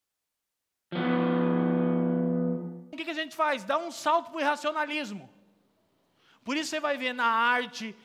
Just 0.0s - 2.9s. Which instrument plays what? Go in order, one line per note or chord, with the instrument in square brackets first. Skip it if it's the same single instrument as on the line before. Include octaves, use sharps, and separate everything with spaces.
[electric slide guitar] F3 B3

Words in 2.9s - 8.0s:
O que a gente faz? Dá um salto para o irracionalismo. Por isso você vai ver na arte.